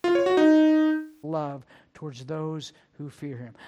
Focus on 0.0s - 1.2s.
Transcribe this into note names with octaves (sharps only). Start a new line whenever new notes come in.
F4
C#5
F#4
D#4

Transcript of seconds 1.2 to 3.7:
love towards those who fear him.